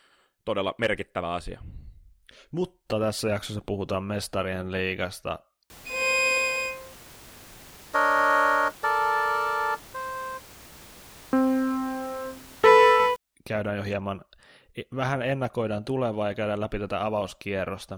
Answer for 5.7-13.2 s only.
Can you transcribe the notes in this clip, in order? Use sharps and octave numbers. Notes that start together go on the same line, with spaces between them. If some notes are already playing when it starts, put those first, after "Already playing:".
C5 D#7
D4 A#4 C#5 D#5
A4 A#4 D5 A5
C5
C4
A4 B4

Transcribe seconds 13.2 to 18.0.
Käydään jo hieman, vähän ennakoidaan tulevaa ja käydään läpi tätä avauskierrosta.